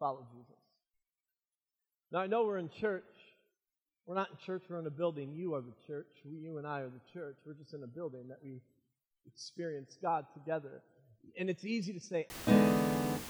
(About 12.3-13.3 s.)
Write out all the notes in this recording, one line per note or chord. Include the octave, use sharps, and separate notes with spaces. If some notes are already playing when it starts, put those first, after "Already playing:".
D3 E3 G#3 B3 C4 D#4